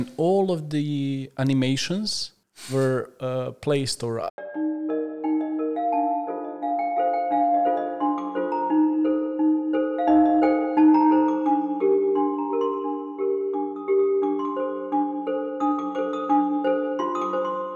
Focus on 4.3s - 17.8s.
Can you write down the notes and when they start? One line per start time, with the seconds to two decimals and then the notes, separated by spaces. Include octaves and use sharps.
4.38 D5
4.54 D#4 D5
4.89 A#4 D#5
5.24 D#4 G5
5.41 D#5
5.59 A#4 D#5
5.76 F5
5.92 D4 A5
6.27 F4 A4 C5 D#5
6.44 D#5
6.62 D4 F5
6.79 G5
6.96 F4 A4 C5 F5
7.13 G5
7.31 D4 F5
7.54 D#5
7.65 F4 A4 C5
7.77 D#5
8.00 D4 C6
8.18 D6
8.35 F4 A4 C5
8.52 A#5
8.70 D#4
9.04 A4 C5
9.39 D#4
9.73 A4 C5
9.98 F5
10.07 D#4 D#5
10.25 D#5
10.42 A4 C5 G5
10.77 D#4 A5
10.94 A#5
11.11 A4 C5 A#5
11.28 D6
11.46 D4 D6
11.80 G4 A#4 D6
12.15 D4 C6
12.38 A#5
12.49 G4 A#4
12.61 C6
12.84 D4
13.19 G4 A#4
13.53 D4 D6
13.76 D#6
13.88 G4 A#4
13.99 D#6
14.22 D4 D6
14.39 C6
14.45 D6
14.56 A4 C5
14.92 D4 D6
15.27 A4 C5
15.60 D4 D#6
15.79 D6
15.95 A4 C5 D6
16.13 D#6
16.29 D4 D6
16.64 A4 C5
16.99 F4 C6
17.15 D#6
17.21 D6
17.33 C5
17.45 C6